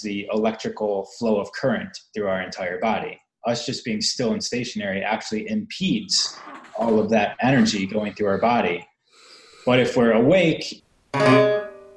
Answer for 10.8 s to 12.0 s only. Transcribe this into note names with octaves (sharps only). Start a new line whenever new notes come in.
C#3
G#3
C3
G#3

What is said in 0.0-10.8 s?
the electrical flow of current through our entire body. Us just being still and stationary actually impedes all of that energy going through our body. But if we're awake